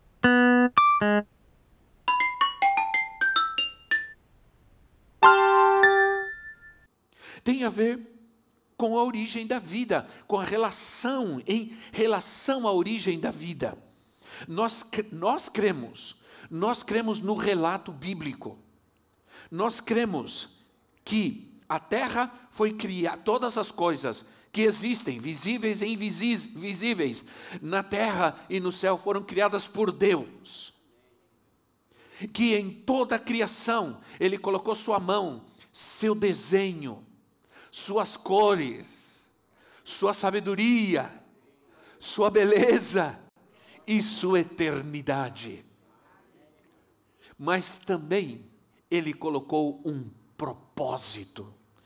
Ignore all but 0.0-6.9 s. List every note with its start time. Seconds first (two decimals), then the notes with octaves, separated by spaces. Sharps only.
0.24 B3
0.78 D6
1.01 G#3
2.08 B5
2.20 C7
2.41 C#6
2.62 G5
2.77 A5
2.94 C7
3.21 G6
3.36 E6
3.58 F7
3.91 A6
5.23 G4 A5 C6 F6
5.83 A6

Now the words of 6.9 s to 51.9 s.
tem a ver com a origem da vida, com a relação, em relação à origem da vida. Nós, nós cremos, nós cremos no relato bíblico. Nós cremos que a terra foi criada, todas as coisas que existem, visíveis e invisíveis, na terra e no céu foram criadas por Deus. Que em toda a criação Ele colocou Sua mão, seu desenho, Suas cores, Sua sabedoria, Sua beleza e Sua eternidade. Mas também Ele colocou um propósito